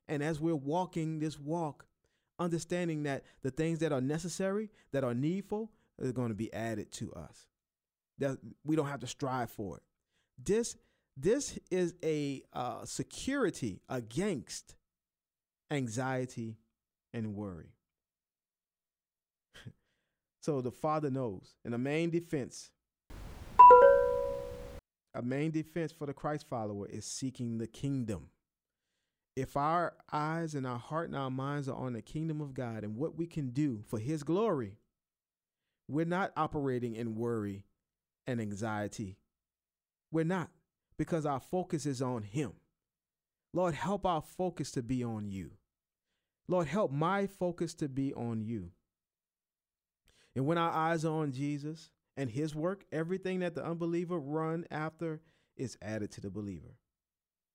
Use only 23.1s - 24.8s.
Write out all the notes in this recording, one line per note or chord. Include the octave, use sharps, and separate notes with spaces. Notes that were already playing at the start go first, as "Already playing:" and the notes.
B5
B4
C#5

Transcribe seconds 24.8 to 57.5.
a main defense for the Christ follower is seeking the kingdom. If our eyes and our heart and our minds are on the kingdom of God and what we can do for his glory, we're not operating in worry and anxiety. We're not because our focus is on him. Lord, help our focus to be on you. Lord, help my focus to be on you. And when our eyes are on Jesus and his work, everything that the unbeliever run after is added to the believer.